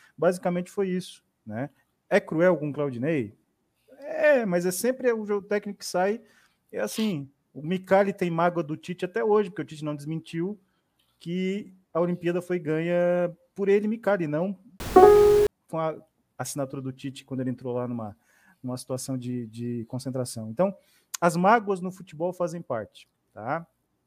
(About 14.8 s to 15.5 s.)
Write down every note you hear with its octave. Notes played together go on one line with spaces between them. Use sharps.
F#4
G#4